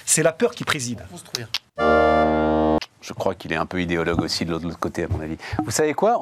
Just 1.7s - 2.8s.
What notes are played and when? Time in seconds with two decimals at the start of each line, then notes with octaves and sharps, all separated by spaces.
1.78 D#2 D#3 D5 F5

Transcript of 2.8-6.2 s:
Je crois qu'il est un peu idéologue aussi de l'autre de l'autre côté, à mon avis. Vous savez quoi?